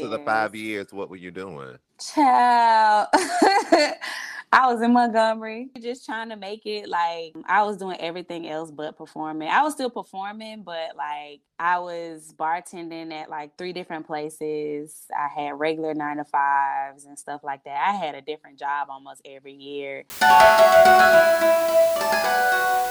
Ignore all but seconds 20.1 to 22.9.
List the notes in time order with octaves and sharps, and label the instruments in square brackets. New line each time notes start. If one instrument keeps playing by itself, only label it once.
[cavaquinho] F#5 A5
C#5
E5 G#5
F#4 E5
F#5
F#4 F#5
E5 G#5
E4
E4
E4
D5 A5
G#5
B4 F#5
F#4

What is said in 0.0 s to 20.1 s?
to the five years, what were you doing? Child. I was in Montgomery, just trying to make it. Like I was doing everything else but performing. I was still performing, but like I was bartending at like three different places. I had regular nine to fives and stuff like that. I had a different job almost every year.